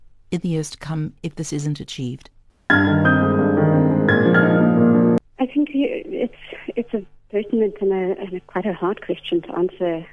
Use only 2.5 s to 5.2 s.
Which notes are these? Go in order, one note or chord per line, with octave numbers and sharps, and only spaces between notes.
G2 F6 G#6
D#3
C4 D#6 G6
G#3
G2
D#3
C4
G#3
A#2 G#6
F3
F6 G#6
D#4
A#3
A#2
F3